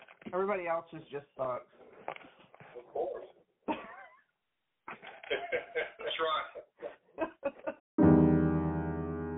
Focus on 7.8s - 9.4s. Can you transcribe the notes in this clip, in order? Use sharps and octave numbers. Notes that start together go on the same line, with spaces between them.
E2 D#3 G3 D#4